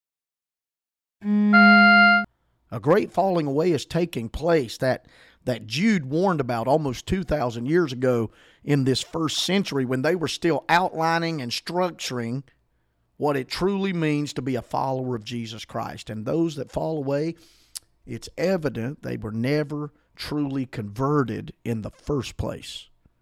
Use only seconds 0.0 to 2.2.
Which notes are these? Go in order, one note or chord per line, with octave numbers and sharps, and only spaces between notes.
G#3
F5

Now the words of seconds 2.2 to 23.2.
a great falling away is taking place that that Jude warned about almost 2,000 years ago in this first century when they were still outlining and structuring what it truly means to be a follower of Jesus Christ. And those that fall away, it's evident they were never truly converted in the first place.